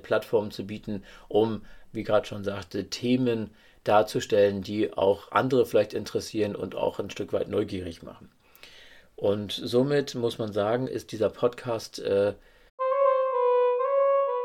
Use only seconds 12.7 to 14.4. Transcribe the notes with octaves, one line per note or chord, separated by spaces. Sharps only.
C5
C#5
C5
B4
C5
C#5
B4